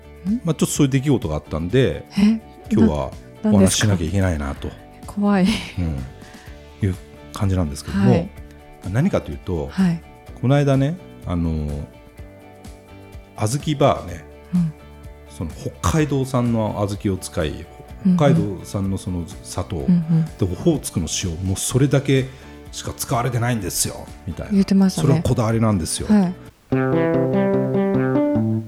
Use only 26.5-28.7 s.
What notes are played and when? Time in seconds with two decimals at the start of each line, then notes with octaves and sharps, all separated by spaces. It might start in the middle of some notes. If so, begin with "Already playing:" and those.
26.72 C3
26.92 E3
27.14 C3
27.33 G3
27.54 C3
27.74 G3
27.94 C3
28.15 D4
28.35 A2